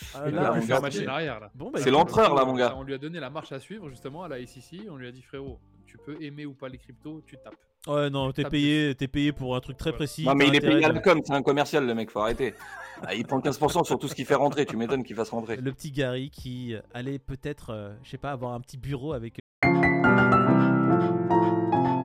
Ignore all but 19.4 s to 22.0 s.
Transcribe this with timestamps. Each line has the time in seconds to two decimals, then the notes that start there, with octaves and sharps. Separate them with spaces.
19.63 C#3 F3 C7
19.83 B6
20.04 B2 G3 F6
20.18 F6
20.32 E6
20.46 C3 E3 G3
20.88 A2 F3
21.29 A2 F3 A#5
21.72 C3 F3 G#5
21.85 A5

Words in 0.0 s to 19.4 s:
Ah, là, on machine arrière là. Bon, bah, C'est l'empereur là, mon gars. On lui a donné la marche à suivre justement à la SEC. On lui a dit frérot, tu peux aimer ou pas les cryptos, tu tapes. Ouais, non, t'es Tape payé, t'es payé pour un truc très précis. Non mais il est payé à la com, c'est un commercial le mec, faut arrêter. Ah, il prend 15% sur tout ce qu'il fait rentrer. Tu m'étonnes qu'il fasse rentrer. Le petit Gary qui allait peut-être, euh, je sais pas, avoir un petit bureau avec